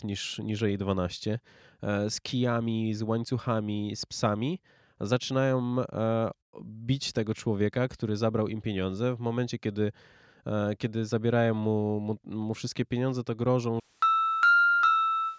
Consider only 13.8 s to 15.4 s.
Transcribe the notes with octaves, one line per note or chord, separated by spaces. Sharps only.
E6
F6
E6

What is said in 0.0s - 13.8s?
niż niżej 12, e, z kijami, z łańcuchami, z psami. Zaczynają e, bić tego człowieka, który zabrał im pieniądze. W momencie, kiedy kiedy zabierają mu, mu, mu wszystkie pieniądze, to grożą,